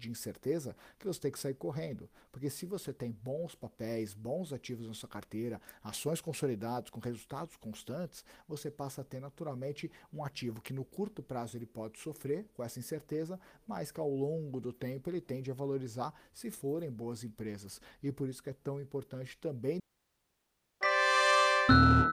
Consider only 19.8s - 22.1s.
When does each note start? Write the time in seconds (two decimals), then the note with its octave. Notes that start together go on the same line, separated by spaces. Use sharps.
20.83 G4 C5 D5 B6
21.69 D#2 A#2 C4 E6 F#6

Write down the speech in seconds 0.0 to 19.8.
de incerteza que você tem que sair correndo. Porque se você tem bons papéis, bons ativos na sua carteira, ações consolidadas com resultados constantes, você passa a ter naturalmente um ativo que no curto prazo ele pode sofrer com essa incerteza, mas que ao longo do tempo ele tende a valorizar se forem boas empresas. E por isso que é tão importante também